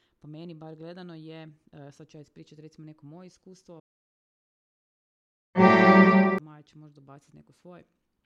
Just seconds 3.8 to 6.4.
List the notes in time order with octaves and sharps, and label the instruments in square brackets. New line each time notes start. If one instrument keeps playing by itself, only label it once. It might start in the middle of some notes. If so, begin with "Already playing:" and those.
[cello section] A2 F#3 G3 G4